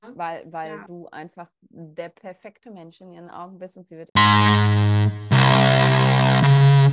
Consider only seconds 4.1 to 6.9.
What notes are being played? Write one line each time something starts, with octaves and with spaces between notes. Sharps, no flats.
G#2 C6
C2
C#3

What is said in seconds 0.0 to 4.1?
Ne? Weil, weil Ja, du einfach der perfekte Mensch in ihren Augen bist und sie wird